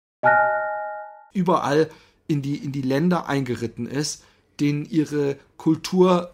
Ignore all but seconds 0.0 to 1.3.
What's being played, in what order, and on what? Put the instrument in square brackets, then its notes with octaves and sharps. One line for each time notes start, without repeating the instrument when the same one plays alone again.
[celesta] D#5 G#5 A5 F6 F#6 A#6